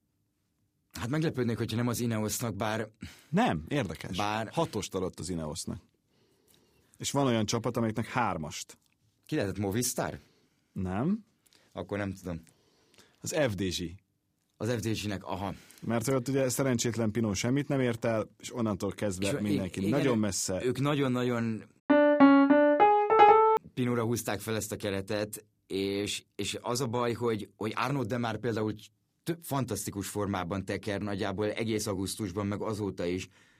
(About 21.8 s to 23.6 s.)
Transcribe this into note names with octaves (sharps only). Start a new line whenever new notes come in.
D4
C#4
D4
G#4
A4
G#4
A4